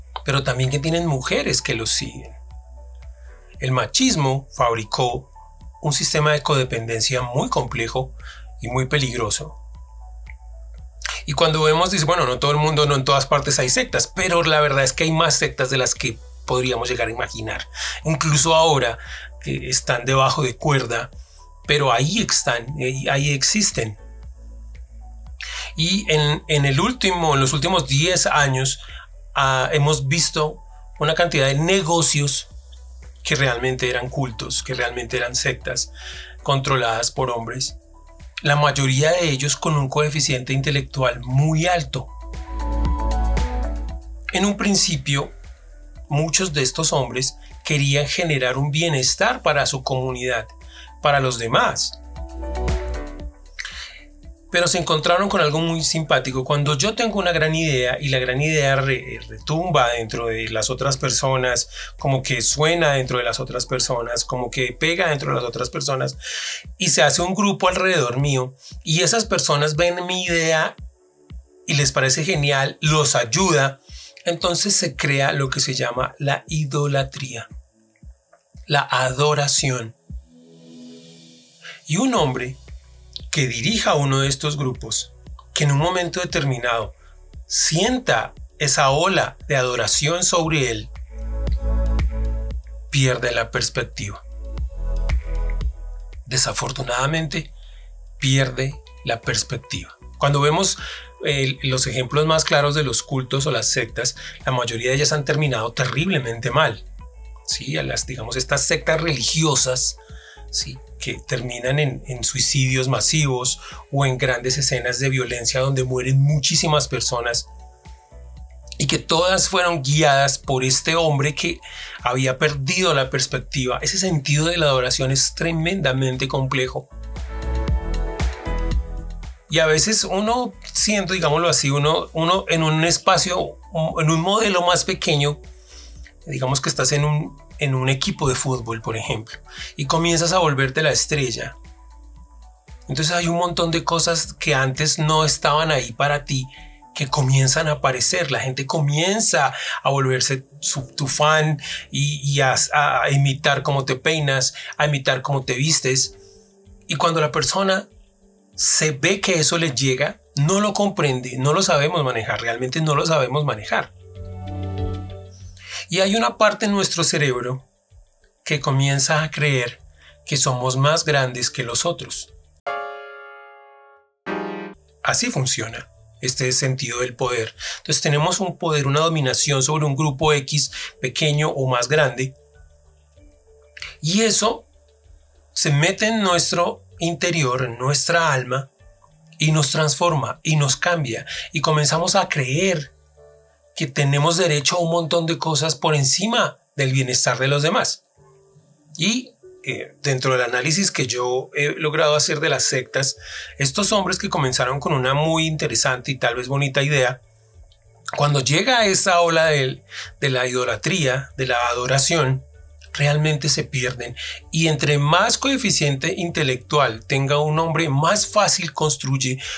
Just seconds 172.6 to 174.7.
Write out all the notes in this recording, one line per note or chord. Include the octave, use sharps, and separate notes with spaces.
G#4 C#5 D5 F5
F3 G3 D#4 F#4 G#4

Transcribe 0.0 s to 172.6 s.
pero también que tienen mujeres que los siguen. El machismo fabricó un sistema de codependencia muy complejo y muy peligroso. Y cuando vemos, dice, bueno, no todo el mundo, no en todas partes hay sectas, pero la verdad es que hay más sectas de las que podríamos llegar a imaginar. Incluso ahora que están debajo de cuerda, pero ahí están, ahí existen. Y en, el último, en los últimos 10 años ah, hemos visto una cantidad de negocios que realmente eran cultos, que realmente eran sectas controladas por hombres. La mayoría de ellos con un coeficiente intelectual muy alto. En un principio, muchos de estos hombres querían generar un bienestar para su comunidad para los demás. Pero se encontraron con algo muy simpático. Cuando yo tengo una gran idea y la gran idea retumba dentro de las otras personas, como que suena dentro de las otras personas, como que pega dentro de las otras personas, y se hace un grupo alrededor mío, y esas personas ven mi idea y les parece genial, los ayuda, entonces se crea lo que se llama la idolatría, la adoración. Y un hombre que dirija uno de estos grupos, que en un momento determinado sienta esa ola de adoración sobre él, pierde la perspectiva. Desafortunadamente, pierde la perspectiva. Cuando vemos eh, los ejemplos más claros de los cultos o las sectas, la mayoría de ellas han terminado terriblemente mal. Sí, a las, digamos, estas sectas religiosas, sí, que terminan en, suicidios masivos o en grandes escenas de violencia donde mueren muchísimas personas y que todas fueron guiadas por este hombre que había perdido la perspectiva. Ese sentido de la adoración es tremendamente complejo. Y a veces uno siendo, digámoslo así, uno, uno en un espacio, en un modelo más pequeño, digamos que estás en un, en un equipo de fútbol, por ejemplo, y comienzas a volverte la estrella. Entonces hay un montón de cosas que antes no estaban ahí para ti, que comienzan a aparecer. La gente comienza a volverse tu fan y, a, a imitar cómo te peinas, a imitar cómo te vistes. Y cuando la persona se ve que eso les llega, no lo comprende, no lo sabemos manejar, realmente no lo sabemos manejar. Y hay una parte en nuestro cerebro que comienza a creer que somos más grandes que los otros.